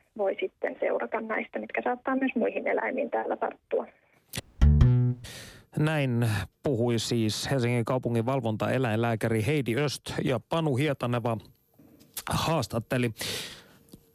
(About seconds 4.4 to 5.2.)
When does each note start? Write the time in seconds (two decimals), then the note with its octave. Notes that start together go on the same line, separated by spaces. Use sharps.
4.61 D2
4.81 B2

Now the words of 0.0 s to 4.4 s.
voi sitten seurata näistä, mitkä saattaa myös muihin eläimiin täällä tarttua.